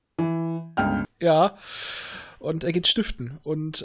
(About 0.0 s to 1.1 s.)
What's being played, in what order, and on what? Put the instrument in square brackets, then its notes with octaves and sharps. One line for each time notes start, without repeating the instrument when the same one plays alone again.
[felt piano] E3
G1 C#2 G5 F6